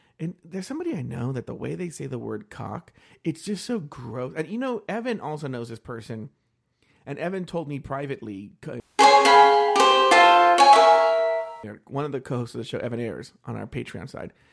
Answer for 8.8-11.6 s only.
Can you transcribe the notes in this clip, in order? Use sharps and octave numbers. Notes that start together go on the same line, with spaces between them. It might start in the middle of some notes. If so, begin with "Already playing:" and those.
G#4 C5 C#5 G#5
G#4 F5 G5 B5
G4 C5
F4 A4 C5 F5
C#5 G#5
A#4 E5